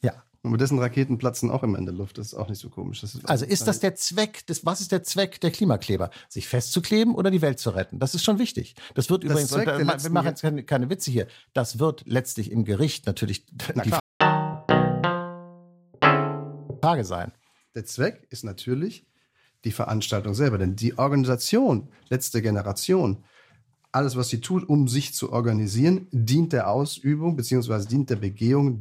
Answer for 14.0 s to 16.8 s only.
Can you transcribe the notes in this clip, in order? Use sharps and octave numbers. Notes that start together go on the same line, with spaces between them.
D#3 F#3 A5
B1 D#3
F3
D3 C4 C#4 E4 G#4 A4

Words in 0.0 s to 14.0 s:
Ja. Und mit dessen Raketen platzen auch immer in der Luft. Das ist auch nicht so komisch. Das Also ist das der Zweck des, was ist der Zweck der Klimakleber? Sich festzukleben oder die Welt zu retten? Das ist schon wichtig. Das wird übrigens, Zweck und, wir machen jetzt keine, keine Witze hier. Das wird letztlich im Gericht natürlich die klar.